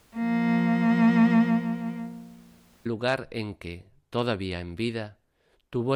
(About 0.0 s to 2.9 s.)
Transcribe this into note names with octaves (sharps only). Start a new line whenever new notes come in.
F3 A#3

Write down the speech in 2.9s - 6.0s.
lugar en que, todavía en vida, tuvo